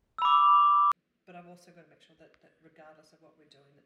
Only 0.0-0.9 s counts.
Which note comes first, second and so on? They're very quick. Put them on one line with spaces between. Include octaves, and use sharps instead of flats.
E6 B5 D6